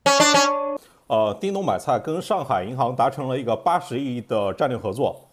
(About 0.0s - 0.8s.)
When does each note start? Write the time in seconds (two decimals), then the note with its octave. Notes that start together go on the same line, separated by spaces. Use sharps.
0.06 C#4
0.20 D4
0.34 C#4